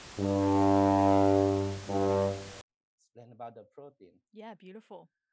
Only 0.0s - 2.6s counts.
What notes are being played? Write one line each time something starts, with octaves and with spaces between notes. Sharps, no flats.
G2
G2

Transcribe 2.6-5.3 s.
explain about the protein. Yeah, beautiful.